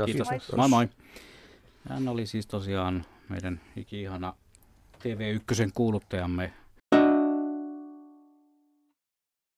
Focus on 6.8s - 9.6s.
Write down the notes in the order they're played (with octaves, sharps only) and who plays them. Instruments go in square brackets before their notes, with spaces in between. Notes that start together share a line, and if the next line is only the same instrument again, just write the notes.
[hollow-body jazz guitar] D4 F#4 D#5 E5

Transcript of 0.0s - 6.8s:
Kiitos. Moi moi. moi. Hän oli siis tosiaan meidän iki-ihana TV1 kuuluttajamme